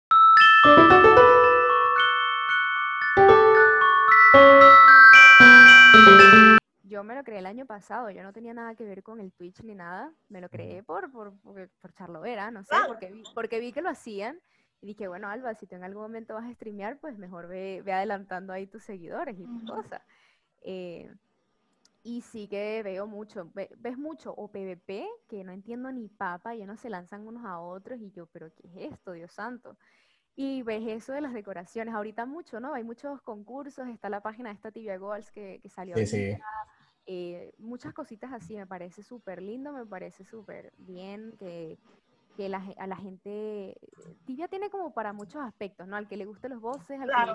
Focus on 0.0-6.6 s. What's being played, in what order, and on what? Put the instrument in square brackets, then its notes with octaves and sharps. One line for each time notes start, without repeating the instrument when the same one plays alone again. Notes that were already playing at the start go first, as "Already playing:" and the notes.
[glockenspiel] E6
A6 E7 G7
[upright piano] D4 [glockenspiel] D6
[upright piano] E4
[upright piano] F#4 [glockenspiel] A6 E7
[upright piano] A4
[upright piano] B4 [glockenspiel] D6
[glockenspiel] A6 E7
C#6
F#6 C#7 G7
C#6
F#6 C#7 G7
D6
F#6 A6
[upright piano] G4
[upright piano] A4 [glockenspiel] D6
[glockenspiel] F#6 A6
C#6
E6 B6
[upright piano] C#4 [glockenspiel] C#6
[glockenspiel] E6 B6
G6
D7 F#7
[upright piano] B3 [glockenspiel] G6
[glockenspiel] D7 F#7
[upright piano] A3 [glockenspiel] E6
[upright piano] G3
[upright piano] G3 [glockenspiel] A6 E7
[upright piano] A3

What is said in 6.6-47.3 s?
yo me lo creé el año pasado, yo no tenía nada que ver con el Twitch ni nada, me lo creé por, por, por, por charlovera, no sé, porque vi, porque vi que lo hacían y dije, bueno, Alba, si tú en algún momento vas a streamear, pues mejor ve, ve adelantando ahí tus seguidores y tus cosas. Eh, y sí que veo mucho, ve- ves mucho o PvP, que no entiendo ni papa, y no se lanzan unos a otros y yo, pero ¿qué es esto, Dios santo? Y ves eso de las decoraciones, ahorita mucho, ¿no? Hay muchos concursos, está la página de esta Tibia Goals que, que salió Sí, sí. eh, muchas cositas así, me parece súper lindo, me parece súper bien que, que la a la gente, Tibia tiene como para muchos aspectos, ¿no? Al que le guste los voces, al Claro.